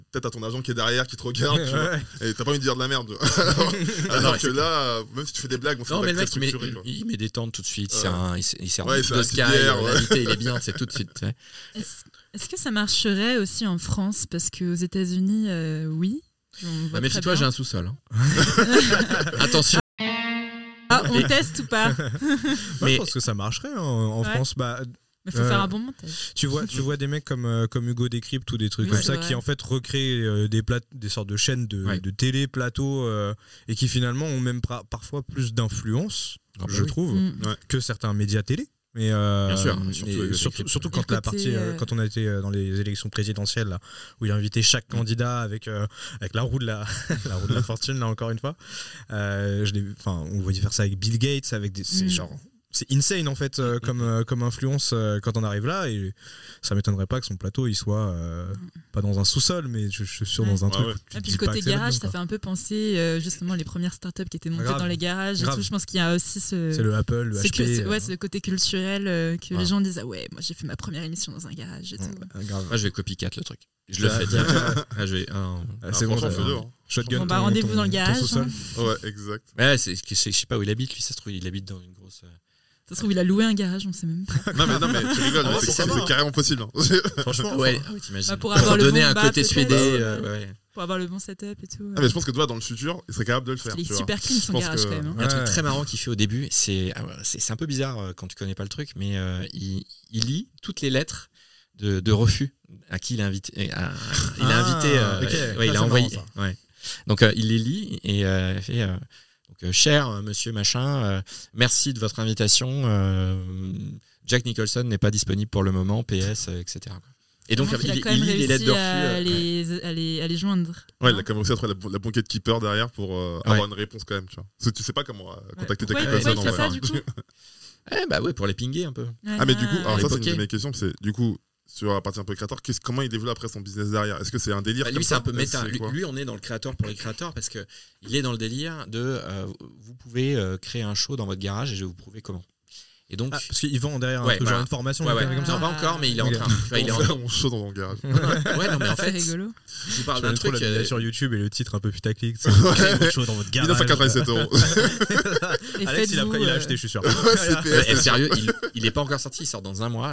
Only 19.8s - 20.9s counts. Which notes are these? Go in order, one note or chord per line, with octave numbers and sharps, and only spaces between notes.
A3
A#3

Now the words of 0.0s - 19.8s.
peut-être à ton agent qui est derrière, qui te regarde, tu vois, et t'as pas envie de dire de la merde. alors alors ouais, que là, euh, même si tu fais des blagues, bon, c'est Non, des mais le mec, très il met, structurées, quoi. il, il met des tentes tout de suite. Un, il, sert Ouais, de Sky. ouais. Il est bien, c'est tout de suite. ouais. Est-ce que ça marcherait aussi en France? Parce qu'aux États-Unis, euh, oui. On Bah, Méfie-toi, j'ai un sous-sol. hein. Attention.